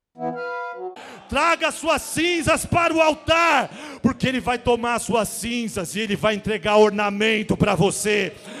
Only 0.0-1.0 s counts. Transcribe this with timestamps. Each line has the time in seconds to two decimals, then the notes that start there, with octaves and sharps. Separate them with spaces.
0.17 E3 B3 E4
0.35 B4 F5
0.74 F#3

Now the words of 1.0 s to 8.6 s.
Traga as suas cinzas para o altar, porque Ele vai tomar as suas cinzas e Ele vai entregar ornamento para você.